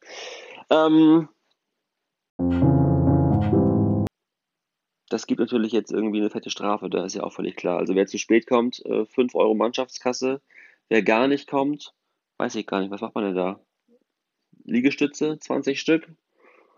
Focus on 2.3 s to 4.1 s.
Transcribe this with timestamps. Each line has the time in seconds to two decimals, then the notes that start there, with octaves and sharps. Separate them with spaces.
2.39 F2
2.62 C#3 E3
2.84 F2
3.07 C#3 E3
3.30 G#2
3.53 E3 G3 C4
3.75 G#2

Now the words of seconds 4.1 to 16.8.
das gibt natürlich jetzt irgendwie eine fette Strafe, da ist ja auch völlig klar. Also wer zu spät kommt, äh, 5 Euro Mannschaftskasse. Wer gar nicht kommt, weiß ich gar nicht, was macht man denn da? Liegestütze, 20 Stück?